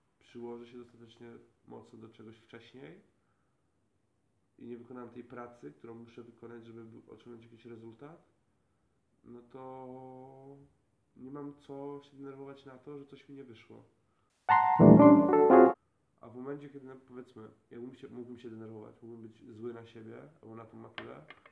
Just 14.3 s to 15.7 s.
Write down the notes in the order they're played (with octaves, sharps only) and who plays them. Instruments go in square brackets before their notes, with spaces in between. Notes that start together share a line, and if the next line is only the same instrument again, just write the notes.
[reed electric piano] F#5 A5 A#5 C6
D#2 A#2 E3 G3 A3 D4
C#4 D4 C6
F#4 A4
C4 F4 F#4 G#4 C#5